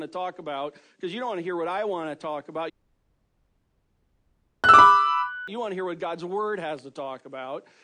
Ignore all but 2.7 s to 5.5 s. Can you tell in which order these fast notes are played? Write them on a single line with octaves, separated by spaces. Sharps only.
F#6 E6 D6 B5